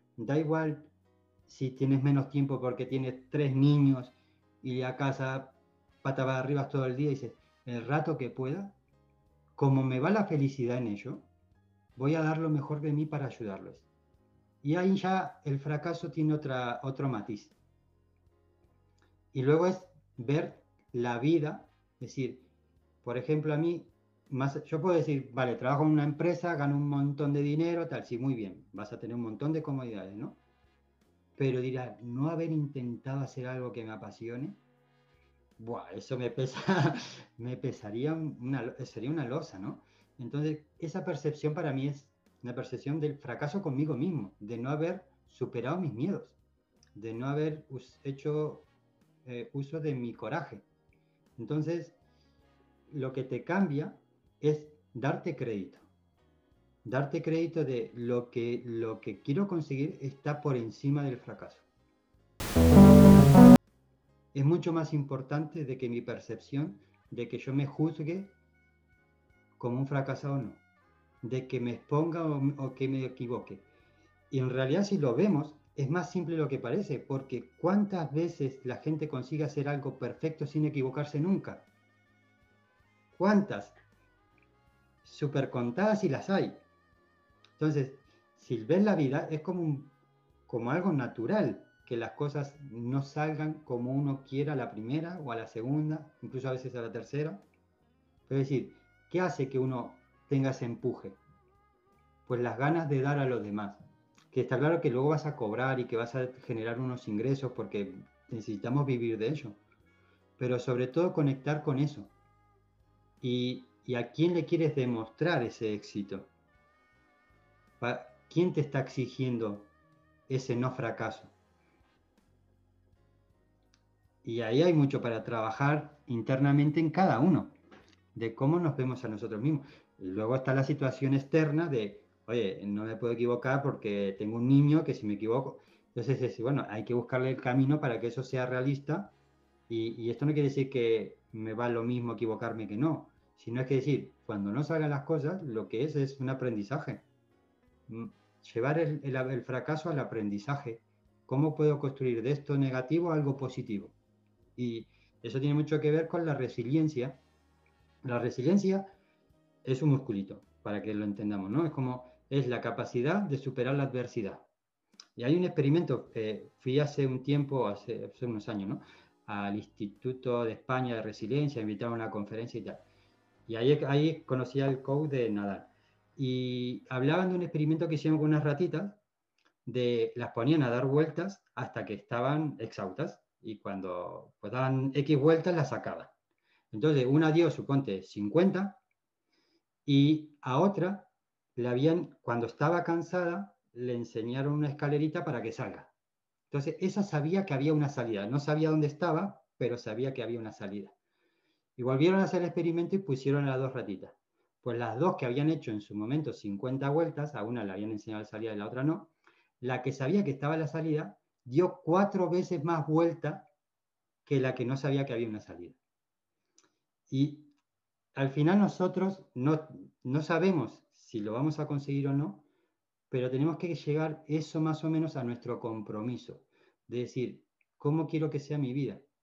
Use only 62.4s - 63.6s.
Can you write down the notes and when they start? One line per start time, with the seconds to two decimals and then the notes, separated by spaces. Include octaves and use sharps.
62.56 E2
62.71 D3 G3
62.88 E2
63.03 D3 G3
63.19 C#3
63.34 F#3 B3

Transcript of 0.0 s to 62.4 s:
da igual si tienes menos tiempo porque tienes tres niños y a casa pata para arriba todo el día y dices, el rato que pueda, como me va la felicidad en ello, voy a dar lo mejor de mí para ayudarlos. Y ahí ya el fracaso tiene otra, otro matiz. Y luego es ver la vida, es decir, por ejemplo, a mí yo puedo decir, vale, trabajo en una empresa, gano un montón de dinero, tal, sí, muy bien, vas a tener un montón de comodidades, ¿no? Pero dirá, no haber intentado hacer algo que me apasione, buah, eso me pesa, me pesaría una, sería una losa, ¿no? Entonces, esa percepción para mí es una percepción del fracaso conmigo mismo, de no haber superado mis miedos, de no haber hecho eh, uso de mi coraje. Entonces, lo que te cambia es darte crédito. Darte crédito de lo que, lo que quiero conseguir está por encima del fracaso.